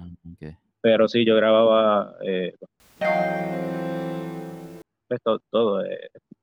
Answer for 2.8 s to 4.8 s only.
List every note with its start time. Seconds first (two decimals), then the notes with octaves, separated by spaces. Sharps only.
3.01 F2 E3 F#3 D#5 F5 G5
3.52 C4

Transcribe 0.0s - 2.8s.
Ah, Pero sí, yo grababa eh,